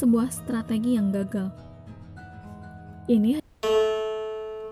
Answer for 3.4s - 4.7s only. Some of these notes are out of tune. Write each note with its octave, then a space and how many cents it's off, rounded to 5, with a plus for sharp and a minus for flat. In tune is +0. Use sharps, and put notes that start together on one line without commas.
A3 -20